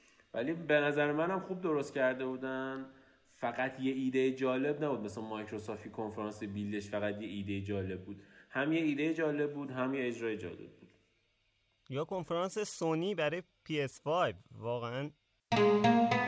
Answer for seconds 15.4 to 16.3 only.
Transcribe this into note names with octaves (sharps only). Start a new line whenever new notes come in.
A#3
G#3
A#3
B3